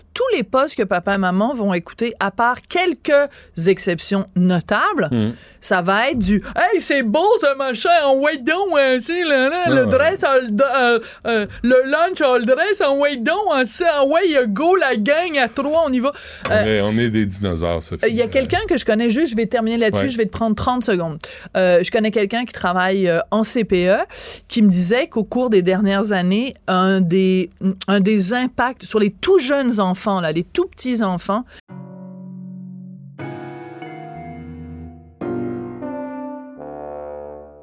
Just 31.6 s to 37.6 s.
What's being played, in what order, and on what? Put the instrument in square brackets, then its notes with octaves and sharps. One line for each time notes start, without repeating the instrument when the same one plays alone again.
[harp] C#3 F#3 D4
[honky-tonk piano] A2 C#3 F3 [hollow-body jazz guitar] D#4 [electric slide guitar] B4 F#5 G#5
[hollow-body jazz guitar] D#3 [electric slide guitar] F5 F#5
[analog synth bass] E2
[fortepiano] B1 G2 F4
[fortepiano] C4 [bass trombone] D4
[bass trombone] D2